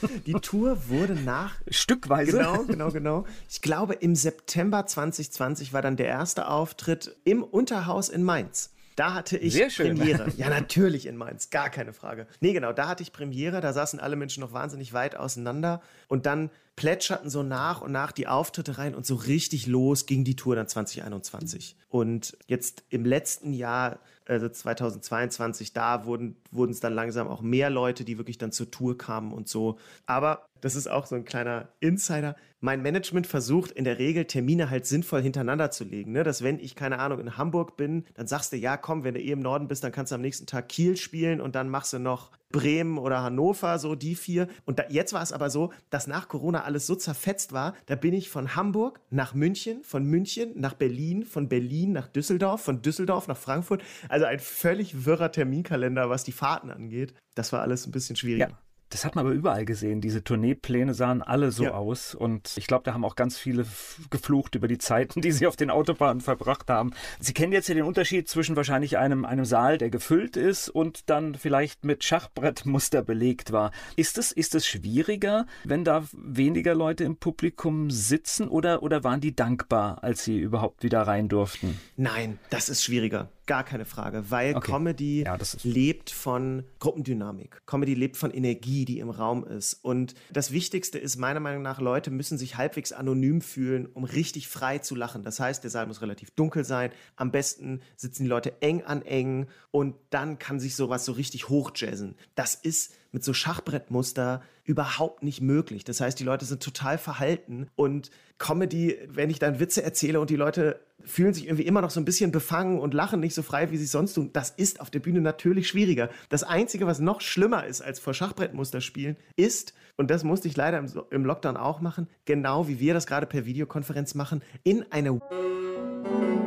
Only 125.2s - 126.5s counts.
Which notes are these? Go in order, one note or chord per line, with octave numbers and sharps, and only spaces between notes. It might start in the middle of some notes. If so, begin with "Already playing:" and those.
Already playing: C#4
F#3
B3
G3 A3
B3
F#3 A3
G3